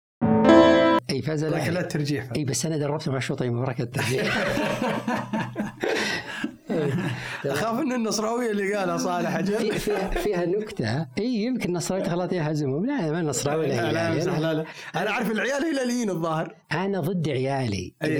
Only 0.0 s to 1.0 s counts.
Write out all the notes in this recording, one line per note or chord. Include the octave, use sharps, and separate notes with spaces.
E2 A2
C4 E4 D5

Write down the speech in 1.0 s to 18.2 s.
أي فاز الأهلي. ركلات ترجيح أي بس أنا دربت مع شوطي مباراه الترجيح. أخاف إن النصراوية اللي قالها صالح أجل فيها, فيها نكتة. أي يمكن النصراوي تغلط يهزمهم لا ما النصراوي لا لا لا لا لا أنا أعرف العيال هلاليين الظاهر. أنا ضد عيالي. إذا.